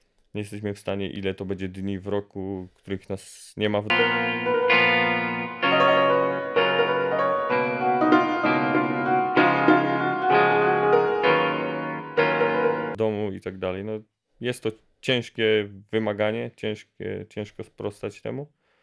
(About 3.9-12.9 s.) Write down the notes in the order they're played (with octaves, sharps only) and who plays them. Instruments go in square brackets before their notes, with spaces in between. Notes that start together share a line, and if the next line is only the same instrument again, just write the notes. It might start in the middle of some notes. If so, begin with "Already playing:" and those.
Already playing: [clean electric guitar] A#2 F3 B3 F4
[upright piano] A#4
B4
A#4
B4
[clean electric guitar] A#2 F3 B3 F4
[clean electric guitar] C#3 F#3 C#4 F4 [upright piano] C#5
[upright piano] D#5
C#5
D#5
C#5
B4
[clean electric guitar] C#3 F#3 C#4 F4 [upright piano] A#4
[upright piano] A#4
B4
D#5
C#5
[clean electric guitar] C#2 B2 A#3 [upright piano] B4
[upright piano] F#4
D#4
F4
[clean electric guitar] C#2 B2 A#3 [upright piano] D#4
[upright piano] F4
F#4
[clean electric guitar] C#3 F3 G#3 [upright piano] F4
[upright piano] F4
F#4
F#4
[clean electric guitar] C#3 F3 G#3 [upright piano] G#4
[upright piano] G#4
F#4
G#4
A#4
[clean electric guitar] D#2 D#3 F#3 C#4 F4 [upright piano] B4
[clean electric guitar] D#2 D#3 F#3 C#4 F4 [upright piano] A#4
[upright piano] A#4
B4
A#4